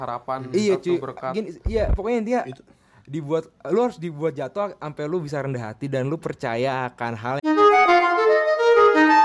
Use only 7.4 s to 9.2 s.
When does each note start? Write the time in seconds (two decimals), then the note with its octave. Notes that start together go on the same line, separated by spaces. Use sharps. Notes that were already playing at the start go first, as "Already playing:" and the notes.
7.43 D#4
7.56 G#4
7.72 F#5
7.87 F4
8.01 C6
8.17 A4
8.28 D#5
8.46 D#5
8.58 A#4
8.76 G#4
8.94 D#4
9.08 A5